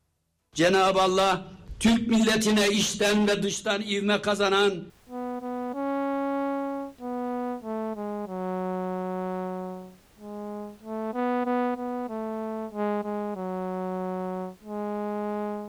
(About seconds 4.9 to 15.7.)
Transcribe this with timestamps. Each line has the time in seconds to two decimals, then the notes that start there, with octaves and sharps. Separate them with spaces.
5.09 B3
5.41 B3
5.74 C#4
7.01 B3
7.64 A3
7.96 G#3
8.27 F#3
10.18 G#3
10.82 A3
11.13 B3
11.45 B3
11.76 B3
12.09 A3
12.72 G#3
13.03 G#3
13.36 F#3
14.63 G#3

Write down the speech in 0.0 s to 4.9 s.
Cenab-ı Allah Türk milletine içten ve dıştan ivme kazanan